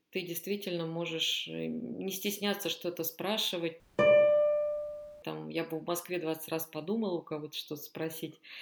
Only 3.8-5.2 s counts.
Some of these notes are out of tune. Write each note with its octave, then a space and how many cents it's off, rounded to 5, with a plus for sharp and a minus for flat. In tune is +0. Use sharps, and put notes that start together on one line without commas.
D5 +20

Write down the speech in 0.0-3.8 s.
ты действительно можешь э, не стесняться что-то спрашивать.